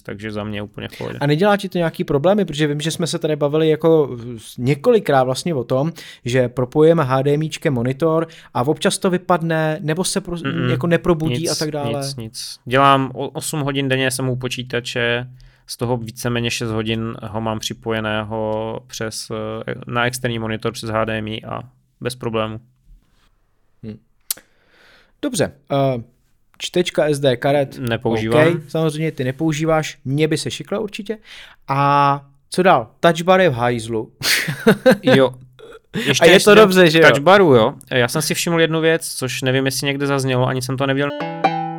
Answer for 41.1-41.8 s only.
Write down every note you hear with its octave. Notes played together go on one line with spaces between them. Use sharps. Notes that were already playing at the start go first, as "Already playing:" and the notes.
Already playing: D4
E3
E3 G5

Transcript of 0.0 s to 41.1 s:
takže za mě úplně v pohodě. A nedělá ti to nějaký problémy, protože vím, že jsme se tady bavili jako několikrát vlastně o tom, že propojujeme HDMIčkem monitor a občas to vypadne, nebo se pro, Mm-mm. jako neprobudí nic, a tak dále. Nic, nic. Dělám o- 8 hodin denně jsem u počítače, z toho víceméně 6 hodin ho mám připojeného přes, eh, na externí monitor přes HDMI a bez problému. Dobře. Uh, čtečka SD karet. Nepoužívám. OK, samozřejmě ty nepoužíváš, mě by se šiklo určitě. A co dál? Touch bar je v hajzlu. Jo. Ještě A je to dobře, že jo? Touch baru, jo. Já jsem si všiml jednu věc, což nevím, jestli někde zaznělo, ani jsem to neviděl